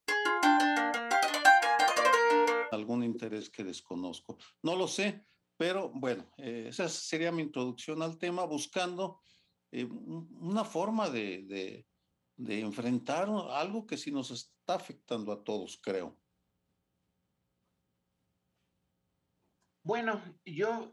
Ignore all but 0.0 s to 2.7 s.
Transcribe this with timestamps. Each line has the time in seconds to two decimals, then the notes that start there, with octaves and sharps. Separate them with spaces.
0.08 G#4
0.25 F4
0.43 D4 G5
0.60 D4
0.76 A#3
0.94 A#3
1.11 G4 F5
1.23 D#5
1.28 D4
1.34 D5
1.45 F4 G5
1.62 A#3 G#5
1.79 F4 G5
1.88 D#5
1.96 A#3 D5
2.05 C5
2.13 A#3 A#4
2.30 D4
2.47 A#3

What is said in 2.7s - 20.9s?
algún interés que desconozco? No lo sé, pero bueno, eh, esa sería mi introducción al tema, buscando eh, una forma de de enfrentar algo que sí nos está afectando a todos, creo. Bueno, yo